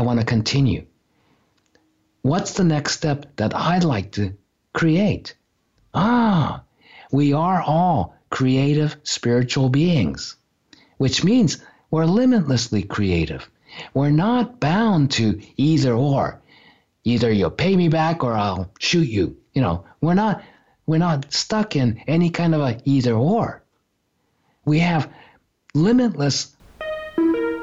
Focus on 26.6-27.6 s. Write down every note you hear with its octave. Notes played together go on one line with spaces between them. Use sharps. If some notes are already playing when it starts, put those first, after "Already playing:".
D#5
E4
A#4